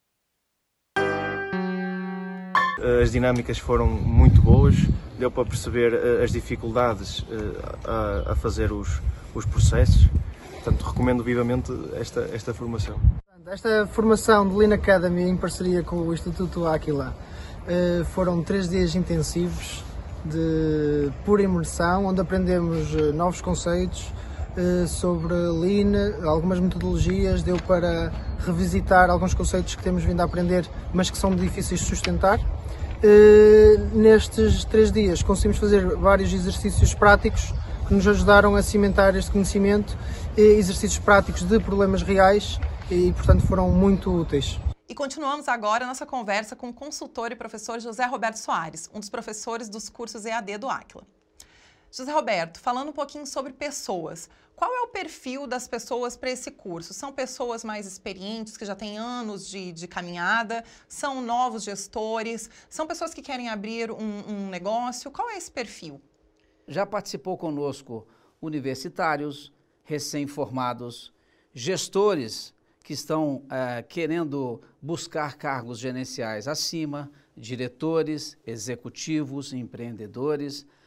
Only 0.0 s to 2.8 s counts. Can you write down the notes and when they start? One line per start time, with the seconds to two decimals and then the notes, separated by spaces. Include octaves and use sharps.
0.96 G1 D#4 G4 B4
1.53 F#3
2.55 C6 C#6 A6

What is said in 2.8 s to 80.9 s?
Uh, as dinâmicas foram muito boas, deu para perceber uh, as dificuldades a, a, fazer os, os processos. Portanto, recomendo vivamente esta, esta formação. Esta formação de Lean Academy em parceria com o Instituto Aquila foram três dias intensivos de pura imersão, onde aprendemos novos conceitos, eh, sobre Lean, algumas metodologias, deu para revisitar alguns conceitos que temos vindo a aprender, mas que são difíceis de sustentar. Eh, nestes três dias conseguimos fazer vários exercícios práticos que nos ajudaram a cimentar este conhecimento, exercícios práticos de problemas reais e, portanto, foram muito úteis. E continuamos agora a nossa conversa com o consultor e professor José Roberto Soares, um dos professores dos cursos EAD do Aquila. José Roberto, falando um pouquinho sobre pessoas. Qual é o perfil das pessoas para esse curso? São pessoas mais experientes, que já têm anos de, de caminhada? São novos gestores? São pessoas que querem abrir um, um negócio? Qual é esse perfil? Já participou conosco universitários, recém-formados, gestores que estão é, querendo buscar cargos gerenciais acima, diretores, executivos, empreendedores